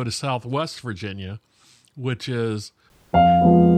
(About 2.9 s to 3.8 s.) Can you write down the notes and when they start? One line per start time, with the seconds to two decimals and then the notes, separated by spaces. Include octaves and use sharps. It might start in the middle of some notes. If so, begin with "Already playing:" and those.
3.13 F2 F5
3.41 F3 G#3 B3